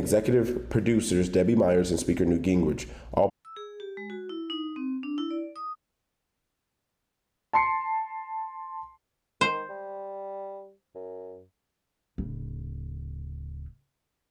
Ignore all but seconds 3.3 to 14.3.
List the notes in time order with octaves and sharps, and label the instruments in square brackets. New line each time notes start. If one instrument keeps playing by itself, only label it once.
[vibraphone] E6
G#4
G4
G#3
F#4
E4
D#4
C4
D4
E4
D5
D#6
[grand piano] A5 C6 C7 C#7
[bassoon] D#3 [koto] C5
[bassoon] G3
F#2
[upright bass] D1 C#3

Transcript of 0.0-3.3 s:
executive producers, Debbie Myers and speaker Newt Gingrich, all